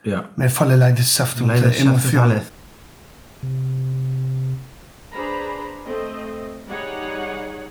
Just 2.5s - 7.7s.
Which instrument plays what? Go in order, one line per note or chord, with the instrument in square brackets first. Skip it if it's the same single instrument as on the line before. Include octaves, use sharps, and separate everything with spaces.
[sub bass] C3
[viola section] D4 G#4 B4 C5 A#5 B5
A3 C4 D#5
G3 D#4 G#4 C#5 F#5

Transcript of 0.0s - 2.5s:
Ja. Mit voller Leidenschaft und äh, Emotion.